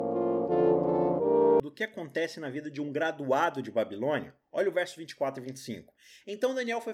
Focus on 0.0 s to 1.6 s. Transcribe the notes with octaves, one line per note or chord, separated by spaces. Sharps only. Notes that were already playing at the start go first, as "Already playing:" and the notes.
Already playing: A2 F3 A#3 C#4
F4
E2 D3 F3 C#4 F4 A4
F4 A4
G2 E3 A3 D4 G4 A#4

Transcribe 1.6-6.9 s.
do que acontece na vida de um graduado de Babilônia? Olha o verso 24 e 25. Então Daniel foi